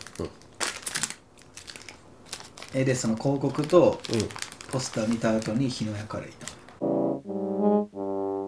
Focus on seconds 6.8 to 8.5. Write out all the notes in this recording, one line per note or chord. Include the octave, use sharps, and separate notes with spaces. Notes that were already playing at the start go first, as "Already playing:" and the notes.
Already playing: E2 C#3 E3 G3
G#2 G3
G#3
G2 G3